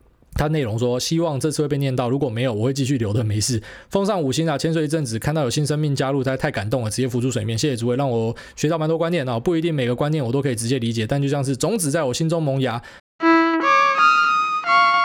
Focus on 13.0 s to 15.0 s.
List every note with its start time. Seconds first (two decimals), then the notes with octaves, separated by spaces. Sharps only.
13.22 E4
13.63 C#5 D6
13.98 D#6 F6
14.27 D#6
14.67 F5 C#6